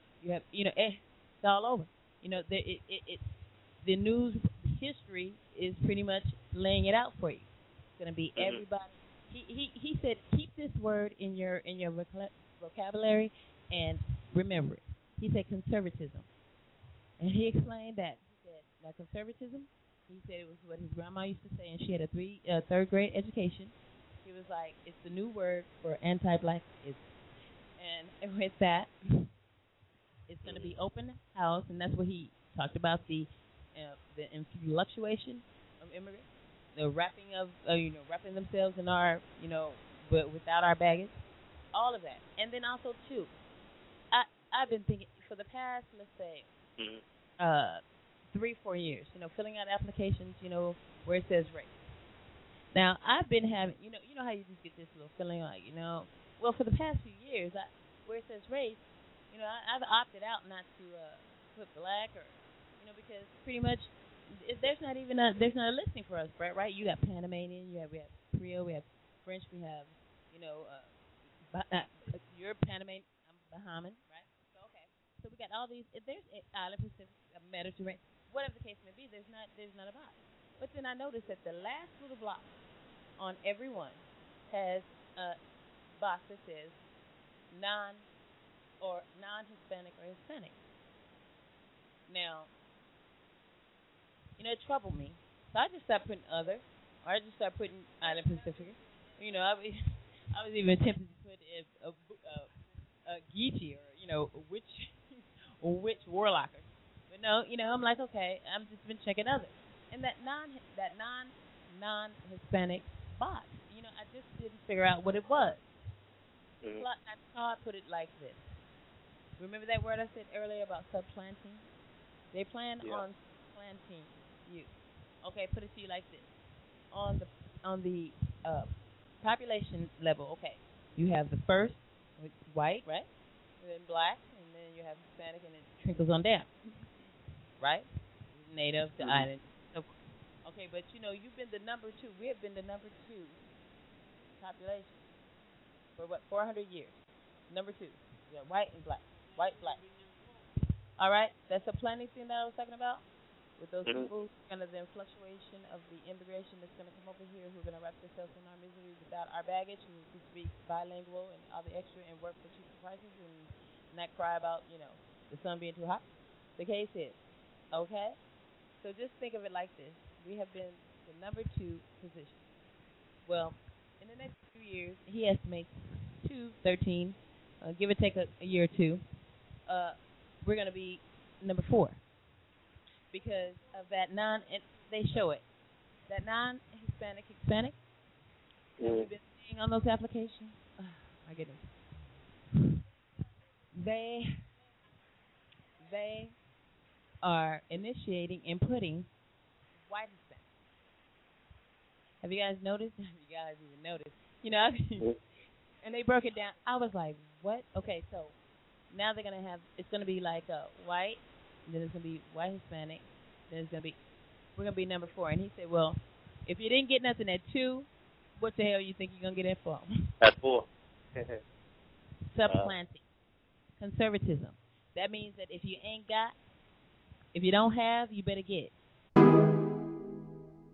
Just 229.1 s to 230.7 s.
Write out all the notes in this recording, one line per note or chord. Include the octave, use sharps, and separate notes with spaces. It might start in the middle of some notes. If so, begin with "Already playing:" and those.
D#3 G#3 B3 E4 G4 G#4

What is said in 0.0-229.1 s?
you have you know eh, it's all over. You know the, it it it's the news history is pretty much laying it out for you. It's going to be Mhm. everybody. He he he said keep this word in your in your vocabulary and remember it. He said conservatism, and he explained that. He said now conservatism. He said it was what his grandma used to say, and she had a three uh, third grade education. He was like, it's the new word for anti-blackism, and with that, it's going to be open house, and that's what he talked about the uh, the influctuation of immigrants, the wrapping of uh, you know wrapping themselves in our you know but without our baggage, all of that, and then also too, I I've been thinking for the past let's say Mhm. uh three four years, you know, filling out applications, you know, where it says race. Now I've been having you know you know how you just get this little feeling like you know well for the past few years I, where it says race, you know I, I've opted out not to uh, put black or you know because pretty much if there's not even a there's not a listing for us right right? You got Panamanian you have we have Creole we have French we have you know uh, uh, you're Panamanian I'm Bahamian right? So okay. So we got all these if there's Island Pacific uh, Mediterranean whatever the case may be there's not there's not a box but then I noticed that the last little block on every one has a box that says non or non-Hispanic or Hispanic. Now, you know, it troubled me, so I just started putting other, or I just started putting Island Pacific. You know, I was, I was even tempted to put a, a, a, a Geechee or you know, which which Warlocker. But no, you know, I'm like, okay, I'm just been checking others, and that non that non non Hispanic box. You know, I just didn't figure out what it was. Mhm. Pla- I Todd put it like this. Remember that word I said earlier about subplanting? They plan Yeah. on supplanting you. Okay, put it to you like this. On the on the uh, population level, okay, you have the first white, right? And then black, and then you have Hispanic, and it trickles on down, right? Native, the Mhm. island. So, okay, but you know you've been the number two. We have been the number two population for what 400 years. Number two, yeah, white and black, white, black. All right, that's the planning thing that I was talking about with those Mhm. people, kind of the fluctuation of the immigration that's going to come over here, who are going to wrap themselves in our misery without our baggage, and who speak bilingual and all the extra and work for cheaper prices and not cry about you know the sun being too hot. The case is, okay. So just think of it like this: we have been the number two position. Well, in the next few years, he estimates two thirteen, uh, give or take a, a year or two. Uh, we're going to be number four because of that non. And they show it that non-Hispanic Hispanic that Mhm. we've been seeing on those applications. Oh, my goodness, they they are initiating and putting white Hispanic. Have you guys noticed? Have you guys even noticed? You know, and they broke it down. I was like, what? Okay, so now they're gonna have it's gonna be like a white, then it's gonna be white Hispanic, then it's gonna be we're gonna be number four. And he said, well, if you didn't get nothing at two, what the hell you think you're gonna get at four? That's four. Supplanting, uh, conservatism. That means that if you ain't got, if you don't have, you better get.